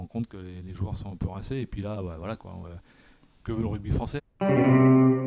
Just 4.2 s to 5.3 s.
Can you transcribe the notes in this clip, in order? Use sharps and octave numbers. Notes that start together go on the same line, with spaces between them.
G3
C#3
B2
C3